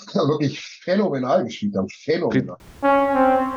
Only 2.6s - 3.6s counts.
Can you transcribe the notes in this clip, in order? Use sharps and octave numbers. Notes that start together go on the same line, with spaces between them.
C#4
C4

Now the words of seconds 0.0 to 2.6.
wirklich phänomenal gespielt haben. Phänomenal.